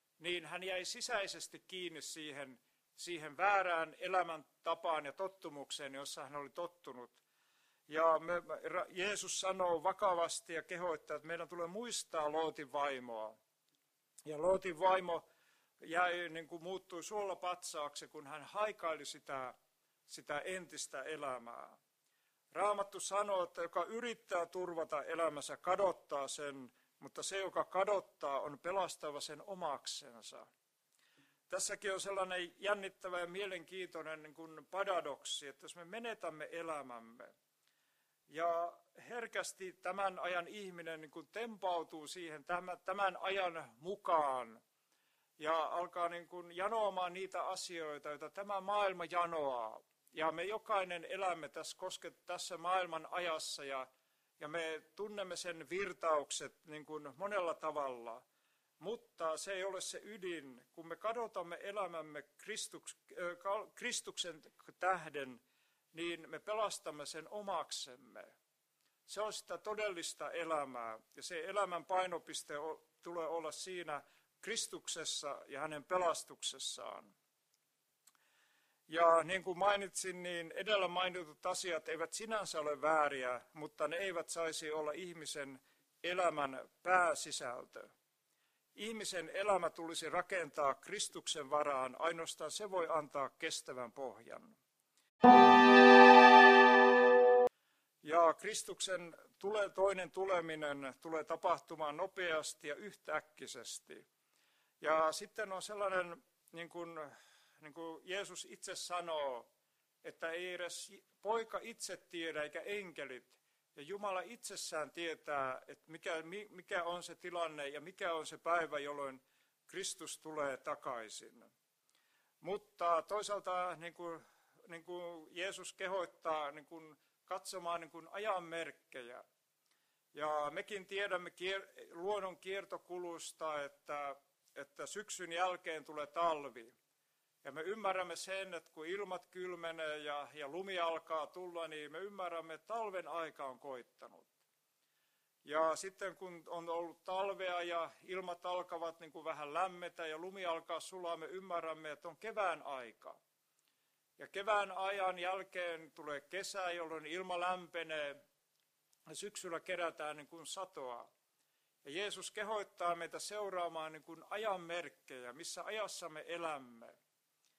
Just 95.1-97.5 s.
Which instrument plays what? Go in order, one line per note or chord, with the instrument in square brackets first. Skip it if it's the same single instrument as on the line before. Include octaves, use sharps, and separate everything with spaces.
[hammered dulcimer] B3 [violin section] G4 D#5 A5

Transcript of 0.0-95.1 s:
niin hän jäi sisäisesti kiinni siihen, siihen väärään elämäntapaan ja tottumukseen, jossa hän oli tottunut. Ja me, Jeesus sanoo vakavasti ja kehoittaa, että meidän tulee muistaa Lootin vaimoa. Ja Lootin vaimo jäi, niin kuin muuttui suolla patsaaksi, kun hän haikaili sitä, sitä entistä elämää. Raamattu sanoo, että joka yrittää turvata elämänsä, kadottaa sen, mutta se, joka kadottaa, on pelastava sen omaksensa. Tässäkin on sellainen jännittävä ja mielenkiintoinen niin kuin paradoksi, että jos me menetämme elämämme, ja herkästi tämän ajan ihminen niin kuin tempautuu siihen tämän ajan mukaan ja alkaa niin kuin janoamaan niitä asioita, joita tämä maailma janoaa. Ja me jokainen elämme tässä, koske, tässä maailman ajassa ja, ja me tunnemme sen virtaukset niin kuin monella tavalla. Mutta se ei ole se ydin. Kun me kadotamme elämämme Kristuks, Kristuksen tähden, niin me pelastamme sen omaksemme. Se on sitä todellista elämää ja se elämän painopiste tulee olla siinä Kristuksessa ja hänen pelastuksessaan. Ja niin kuin mainitsin, niin edellä mainitut asiat eivät sinänsä ole vääriä, mutta ne eivät saisi olla ihmisen elämän pääsisältö. Ihmisen elämä tulisi rakentaa Kristuksen varaan, ainoastaan se voi antaa kestävän pohjan.